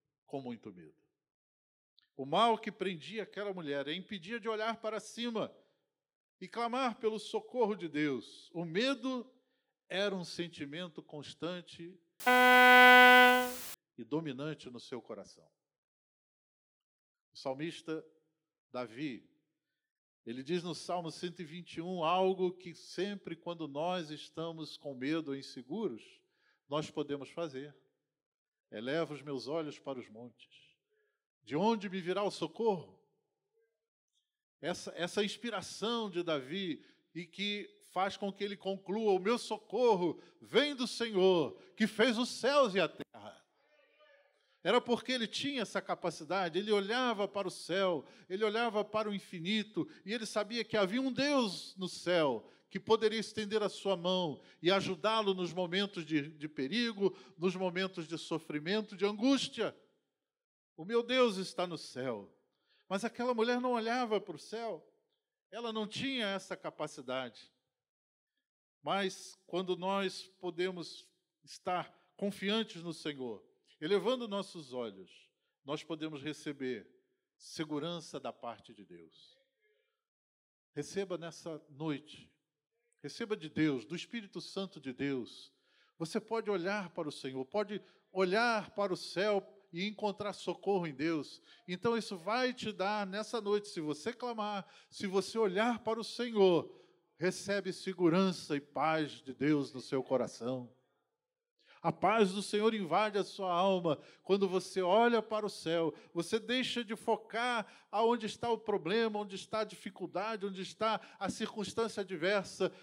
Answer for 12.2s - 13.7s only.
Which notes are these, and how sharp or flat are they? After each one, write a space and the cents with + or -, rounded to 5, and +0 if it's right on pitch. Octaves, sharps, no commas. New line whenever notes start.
B3 +20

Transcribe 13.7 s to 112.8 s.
e dominante no seu coração. O salmista Davi, ele diz no Salmo 121 algo que sempre, quando nós estamos com medo ou inseguros, nós podemos fazer. Eleva os meus olhos para os montes. De onde me virá o socorro? Essa, essa inspiração de Davi e que faz com que ele conclua: o meu socorro vem do Senhor, que fez os céus e a terra. Era porque ele tinha essa capacidade, ele olhava para o céu, ele olhava para o infinito, e ele sabia que havia um Deus no céu que poderia estender a sua mão e ajudá-lo nos momentos de, de perigo, nos momentos de sofrimento, de angústia. O meu Deus está no céu. Mas aquela mulher não olhava para o céu, ela não tinha essa capacidade. Mas quando nós podemos estar confiantes no Senhor, Elevando nossos olhos, nós podemos receber segurança da parte de Deus. Receba nessa noite, receba de Deus, do Espírito Santo de Deus. Você pode olhar para o Senhor, pode olhar para o céu e encontrar socorro em Deus. Então, isso vai te dar nessa noite, se você clamar, se você olhar para o Senhor, recebe segurança e paz de Deus no seu coração. A paz do Senhor invade a sua alma quando você olha para o céu. Você deixa de focar aonde está o problema, onde está a dificuldade, onde está a circunstância adversa.